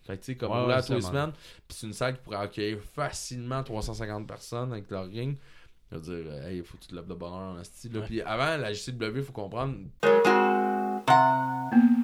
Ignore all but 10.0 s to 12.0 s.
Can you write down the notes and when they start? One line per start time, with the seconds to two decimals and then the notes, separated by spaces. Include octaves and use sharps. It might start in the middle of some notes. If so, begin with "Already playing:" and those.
10.03 F#3 G#3 A#4 C#5
10.25 G#3 C4 F#4
11.08 C3 F#5
11.72 A#3 B3